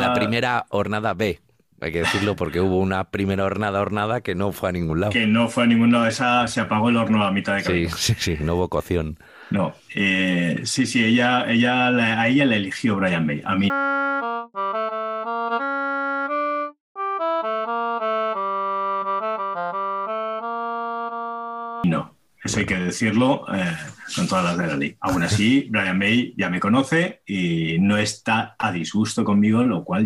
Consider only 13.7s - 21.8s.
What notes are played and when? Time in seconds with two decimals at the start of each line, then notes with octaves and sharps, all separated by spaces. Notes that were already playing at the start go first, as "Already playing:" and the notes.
Already playing: C#4
14.21 A#3
14.56 G3
14.73 A3
14.90 A3
15.25 A#3
15.50 A#3
15.59 C#4
16.28 D4
16.97 G4
17.19 E4
17.43 A3
17.67 A#3
18.00 A3
18.35 G3
19.04 G3
19.21 A3
19.38 G3
19.55 F3
19.73 G3
20.07 A3
20.41 A#3
21.10 A#3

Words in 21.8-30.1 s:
no. Eso hay que decirlo eh, con todas las de la ley. Aún así, Brian May ya me conoce y no está a disgusto conmigo, lo cual